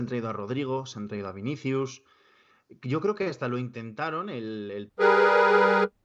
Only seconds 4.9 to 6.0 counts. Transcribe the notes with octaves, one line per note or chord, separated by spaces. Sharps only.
G3 G#4 A#4 B4